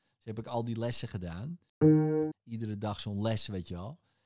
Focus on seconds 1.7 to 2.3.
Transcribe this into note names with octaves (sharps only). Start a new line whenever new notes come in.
D#3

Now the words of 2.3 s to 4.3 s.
Iedere dag zo'n les, weet je wel.